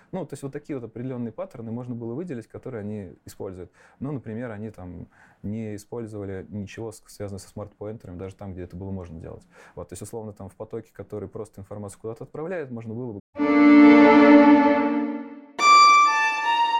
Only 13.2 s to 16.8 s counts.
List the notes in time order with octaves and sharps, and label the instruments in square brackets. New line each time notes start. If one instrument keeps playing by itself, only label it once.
[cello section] A#3 C#4 D4 A4
[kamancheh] D6
A5
A#5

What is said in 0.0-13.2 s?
Ну, то есть вот такие вот определенные паттерны можно было выделить, которые они используют. Ну, например, они там не использовали ничего связанного со смарт-поинтерами, даже там, где это было можно делать. Вот, то есть, условно, там в потоке, который просто информацию куда-то отправляет, можно было бы